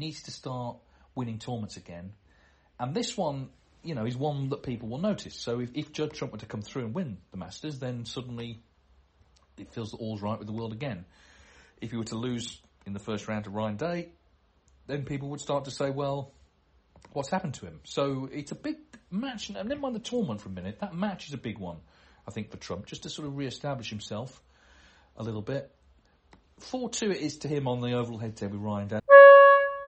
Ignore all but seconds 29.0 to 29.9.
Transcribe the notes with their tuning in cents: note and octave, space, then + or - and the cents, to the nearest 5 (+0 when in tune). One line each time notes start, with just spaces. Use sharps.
C#5 +10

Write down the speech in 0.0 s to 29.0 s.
needs to start winning tournaments again. And this one, you know, is one that people will notice. So if, if Judd Trump were to come through and win the Masters, then suddenly it feels that all's right with the world again. If he were to lose in the first round to Ryan Day, then people would start to say, well, what's happened to him? So it's a big match. And never mind the tournament for a minute. That match is a big one. I think, for Trump, just to sort of re-establish himself a little bit. 4-2 it is to him on the overall head-to-head with Ryan Day.